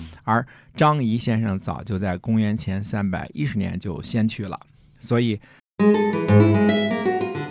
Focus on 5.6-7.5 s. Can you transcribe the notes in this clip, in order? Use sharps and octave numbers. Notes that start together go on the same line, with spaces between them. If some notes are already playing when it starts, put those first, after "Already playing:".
G#3
A4
E3
G#2
E4
G#3
E5
A#3
F#4
F4
D3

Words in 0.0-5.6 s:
而张仪先生早就在公元前三百一十年就先去了，所以